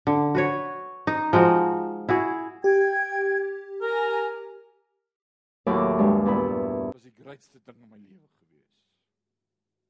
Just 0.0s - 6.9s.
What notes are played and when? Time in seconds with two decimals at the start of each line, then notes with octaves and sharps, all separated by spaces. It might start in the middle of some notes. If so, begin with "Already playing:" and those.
0.07 D3
0.35 F#4 B4 C#5
1.07 D#4
1.33 F3 G#3 D#4 F#4
2.09 E4 F#4 G#4
2.64 G4 G5 G#6
3.82 A#4 G#5 A#5
5.66 D#2 A2 F#3 E4 D6
5.99 G2 G#3
6.25 E2 A#2 E4 B5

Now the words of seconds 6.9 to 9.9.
was die grootste ding in my lewe gewees.